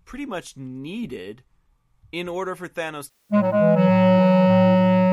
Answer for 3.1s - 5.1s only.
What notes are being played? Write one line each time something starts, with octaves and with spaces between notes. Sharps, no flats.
A2 G#3
F#3
G#3
E3
F#3
A2
E3
A2
A2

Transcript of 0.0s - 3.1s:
pretty much needed in order for Thanos